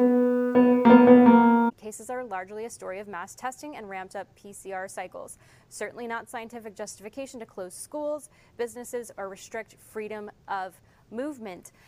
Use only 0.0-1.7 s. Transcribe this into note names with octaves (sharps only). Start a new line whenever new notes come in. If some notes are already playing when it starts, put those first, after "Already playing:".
Already playing: B3
B3
A#3
B3
B3
A#3